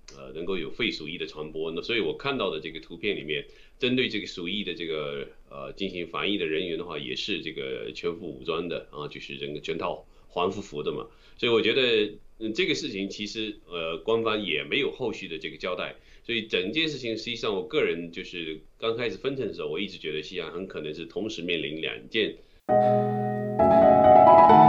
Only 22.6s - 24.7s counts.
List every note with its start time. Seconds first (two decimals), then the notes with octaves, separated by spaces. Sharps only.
22.69 B2 G#3 B3 D#5 F#5
23.59 F#2 C#3 F#3 A3 E5 G#5
23.71 G#5
23.82 D#5 F#5
24.04 D#5 F#5
24.16 E5 G#5
24.27 G#5 B5
24.38 G#5 B5
24.49 D#3 A3 F#5 A5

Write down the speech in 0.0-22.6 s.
呃，能够有肺鼠疫的传播。那所以我看到的这个图片里面，针对这个鼠疫的这个呃进行防疫的人员的话，也是这个全副武装的啊，就是整个全套防护服的嘛。所以我觉得嗯，这个事情其实呃，官方也没有后续的这个交代。所以整件事情实际上，我个人就是刚开始分成的时候，我一直觉得西安很可能是同时面临两件。